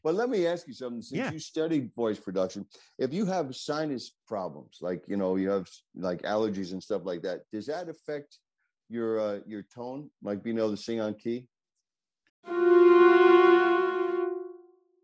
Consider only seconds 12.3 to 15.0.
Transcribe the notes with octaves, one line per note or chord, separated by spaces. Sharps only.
F4 F#4